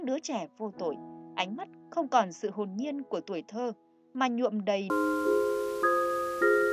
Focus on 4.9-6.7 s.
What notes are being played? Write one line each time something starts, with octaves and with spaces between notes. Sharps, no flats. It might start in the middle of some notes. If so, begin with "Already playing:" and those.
Already playing: D#4 G#4 C5 C6 F6
F4 G#4 C5
F4 C5 D#6 G#6
F4 G#4 C5 F6 A#6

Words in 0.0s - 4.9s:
đứa trẻ vô tội, ánh mắt không còn sự hồn nhiên của tuổi thơ mà nhuộm đầy